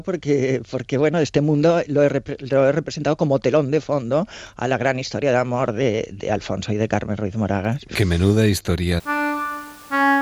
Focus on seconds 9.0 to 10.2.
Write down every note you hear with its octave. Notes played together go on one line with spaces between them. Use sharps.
D4
C#4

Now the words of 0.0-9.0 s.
porque, porque bueno, este mundo lo he, lo he representado como telón de fondo a la gran historia de amor de, de Alfonso y de Carmen Ruiz Moragas. Qué menuda historia